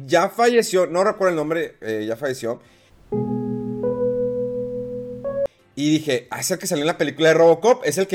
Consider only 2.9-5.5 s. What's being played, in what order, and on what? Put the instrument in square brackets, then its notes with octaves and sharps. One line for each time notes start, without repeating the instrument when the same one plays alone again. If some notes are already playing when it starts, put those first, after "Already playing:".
[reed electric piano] B2 G#3 B3 G#4
B4
C#5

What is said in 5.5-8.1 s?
Y dije, ah, es el que salió en la película de Robocop, es el que